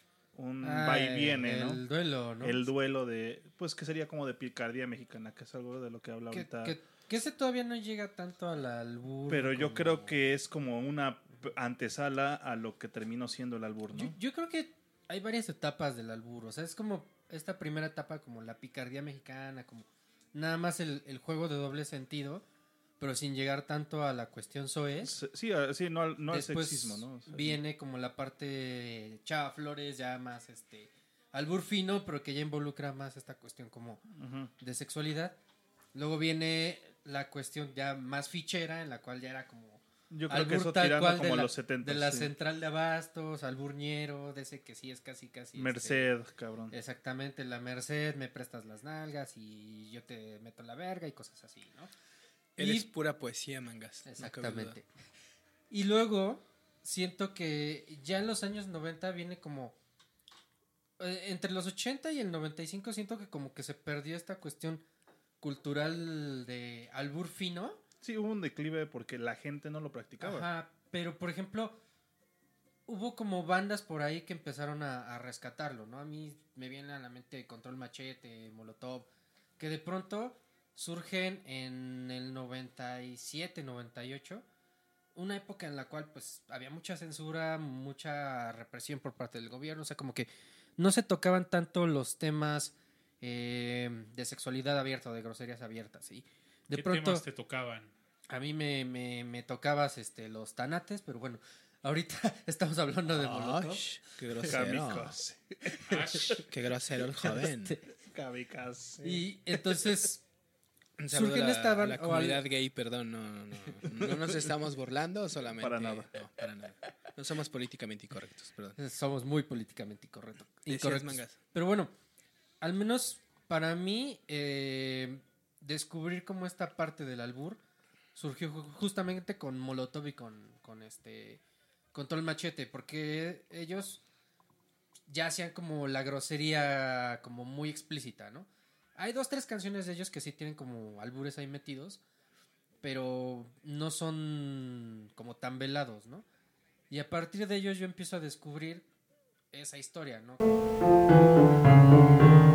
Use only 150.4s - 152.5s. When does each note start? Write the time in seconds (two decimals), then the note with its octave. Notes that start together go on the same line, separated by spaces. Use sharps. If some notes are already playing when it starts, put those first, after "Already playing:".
Already playing: A3 A#3
150.81 F3
151.09 E3
151.36 D3
151.64 C#3
151.91 D3
152.20 D#3